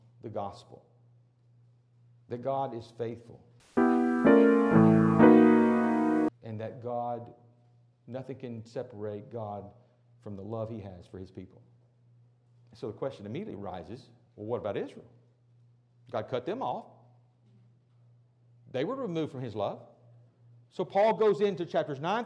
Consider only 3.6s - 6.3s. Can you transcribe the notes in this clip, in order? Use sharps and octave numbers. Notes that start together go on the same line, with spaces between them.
B3 E4 G4
A3 C#4 F4 A#4 D5
A2 E3 A3
A#3 D#4 F#4 B4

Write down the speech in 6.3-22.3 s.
and that God, nothing can separate God from the love he has for his people. So the question immediately arises well, what about Israel? God cut them off. They were removed from his love. So Paul goes into chapters 9